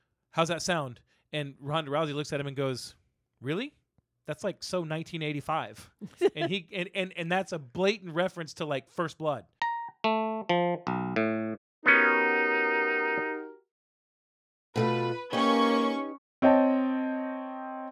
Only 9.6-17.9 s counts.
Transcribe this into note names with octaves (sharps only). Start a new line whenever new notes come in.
A#5
A3
F3
B1
A2
B3 C#4 D#4 F#4 G4 A#4
B2 A3 F4 B4
A#3 C#4 D#4 G4 B4 C#6
C4 C#5 D#5 G5 A5